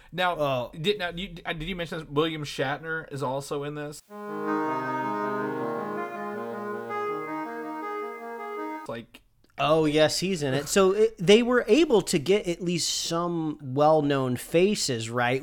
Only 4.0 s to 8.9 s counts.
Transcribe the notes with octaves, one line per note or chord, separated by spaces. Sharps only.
G#3
D#3
D#4
C3
D#4
G#3
C3
D#3
A#2
G#3
F4
G#3
A#2
G#3
A#2
G#4
D#3
D#4
A#3
D#4
G#4
A#3
A#3
G#4
D#4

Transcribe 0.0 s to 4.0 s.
Now, did now you uh, did you mention William Shatner is also in this?